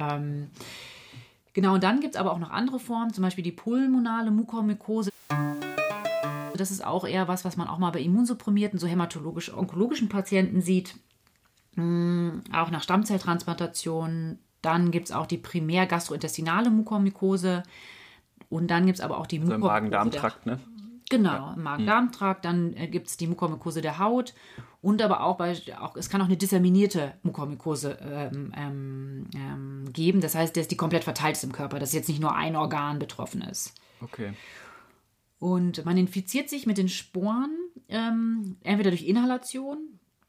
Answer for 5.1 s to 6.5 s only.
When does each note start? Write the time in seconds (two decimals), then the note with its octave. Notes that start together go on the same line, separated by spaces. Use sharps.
5.30 D3
5.62 F#4
5.78 D#5
5.90 G#3
6.05 E5
6.23 D3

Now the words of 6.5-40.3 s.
Das ist auch eher was, was man auch mal bei immunsupprimierten, so hämatologisch-onkologischen Patienten sieht. Mhm, auch nach Stammzelltransplantation. Dann gibt es auch die primär gastrointestinale Mukormykose. Und dann gibt es aber auch die also Mukormykose. im Magen-Darm-Trakt, ne? Genau, im Magen-Darm-Trakt. Dann äh, gibt es die Mukormykose der Haut und aber auch bei, auch, es kann auch eine disseminierte Mukormykose ähm, ähm, ähm, geben. Das heißt, dass die komplett verteilt ist im Körper, dass jetzt nicht nur ein Organ betroffen ist. Okay. Und man infiziert sich mit den Sporen ähm, entweder durch Inhalation,